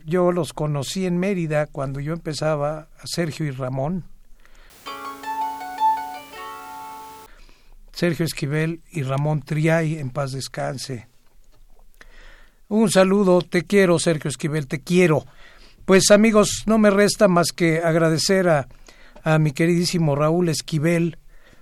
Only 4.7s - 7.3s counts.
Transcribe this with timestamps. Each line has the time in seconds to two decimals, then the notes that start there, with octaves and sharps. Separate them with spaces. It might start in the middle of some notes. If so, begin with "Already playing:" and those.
4.86 A3 C#4 G#4 D6
5.05 C#6
5.23 A5
5.41 F#5
5.60 F#5
5.78 A5
5.97 F#5
6.14 D5
6.33 C#4 F#4 A4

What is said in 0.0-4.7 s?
Yo los conocí en Mérida cuando yo empezaba a Sergio y Ramón.